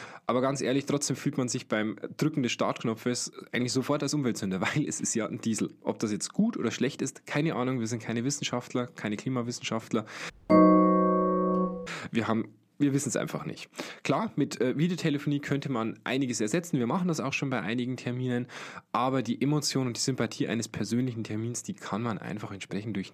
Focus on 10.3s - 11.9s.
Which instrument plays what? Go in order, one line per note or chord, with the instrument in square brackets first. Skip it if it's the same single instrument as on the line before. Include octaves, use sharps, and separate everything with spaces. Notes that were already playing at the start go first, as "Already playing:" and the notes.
[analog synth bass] F#3 [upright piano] D#4 [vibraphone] B4 C5 C#6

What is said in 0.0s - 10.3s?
aber ganz ehrlich, trotzdem fühlt man sich beim Drücken des Startknopfes eigentlich sofort als Umweltsünder, weil es ist ja ein Diesel. Ob das jetzt gut oder schlecht ist, keine Ahnung, wir sind keine Wissenschaftler, keine Klimawissenschaftler.